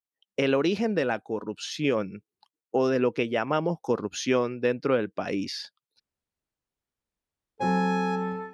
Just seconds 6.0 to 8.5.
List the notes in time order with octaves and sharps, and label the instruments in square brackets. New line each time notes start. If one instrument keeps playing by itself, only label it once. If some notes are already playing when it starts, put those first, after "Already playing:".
[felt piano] F#3 C4 [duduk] A4 [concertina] G#5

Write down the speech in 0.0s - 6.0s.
el origen de la corrupción o de lo que llamamos corrupción dentro del país,